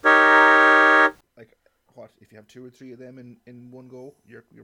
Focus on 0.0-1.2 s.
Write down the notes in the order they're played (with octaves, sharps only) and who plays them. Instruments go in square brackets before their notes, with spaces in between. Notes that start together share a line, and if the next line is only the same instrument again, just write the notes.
[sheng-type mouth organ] D#4 G4 A#4 C#5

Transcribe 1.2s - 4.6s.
like what if you have two or three of them in in one go, you're you're